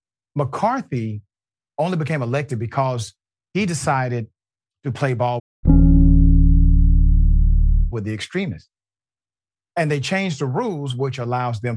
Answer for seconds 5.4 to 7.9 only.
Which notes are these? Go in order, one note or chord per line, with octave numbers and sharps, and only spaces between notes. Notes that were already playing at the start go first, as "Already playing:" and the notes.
D1 E3 C#4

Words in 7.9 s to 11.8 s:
with the extremists. And they changed the rules, which allows them